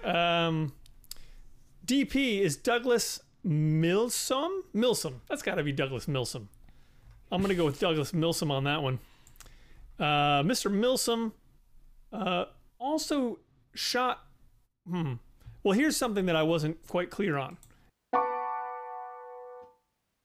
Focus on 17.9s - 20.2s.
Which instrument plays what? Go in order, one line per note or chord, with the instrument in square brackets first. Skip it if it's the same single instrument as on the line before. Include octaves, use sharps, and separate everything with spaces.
[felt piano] B4 F#5 A5 B5 C#6 D6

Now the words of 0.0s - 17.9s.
Um, DP is Douglas Milsome. Milsome. That's got to be Douglas Milsome. I'm gonna go with Douglas Milsome on that one. Uh, Mr. Milsome uh, also shot. Hmm. Well, here's something that I wasn't quite clear on,